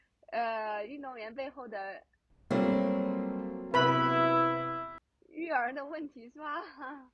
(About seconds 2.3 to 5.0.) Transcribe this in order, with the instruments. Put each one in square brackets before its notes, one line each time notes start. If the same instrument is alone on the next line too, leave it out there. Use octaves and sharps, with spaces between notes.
[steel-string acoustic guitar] F#3 A#3 C4 [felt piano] G3 A3 F4
[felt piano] C3 B3 [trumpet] E4 [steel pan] B4 B5